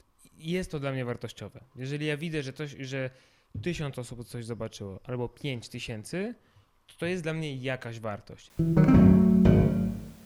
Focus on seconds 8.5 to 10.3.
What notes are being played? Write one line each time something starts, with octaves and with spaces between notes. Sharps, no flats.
E3
D#3 F#3
C4
G#1 F#2 C#3 F#3 A3
G#1 F#2 C#3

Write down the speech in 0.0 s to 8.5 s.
jest to dla mnie wartościowe. Jeżeli ja widzę, że, coś, że tysiąc osób coś zobaczyło, albo pięć tysięcy, to to jest dla mnie jakaś wartość.